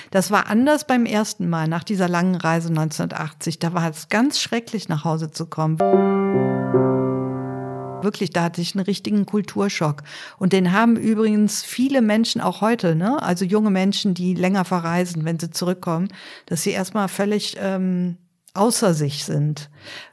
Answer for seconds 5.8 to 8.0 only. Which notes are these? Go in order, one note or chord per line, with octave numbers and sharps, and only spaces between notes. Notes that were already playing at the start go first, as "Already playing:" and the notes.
Already playing: G3 D5 F5
G3
C3
C3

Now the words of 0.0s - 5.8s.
Das war anders beim ersten Mal, nach dieser langen Reise 1980. Da war es ganz schrecklich, nach Hause zu kommen.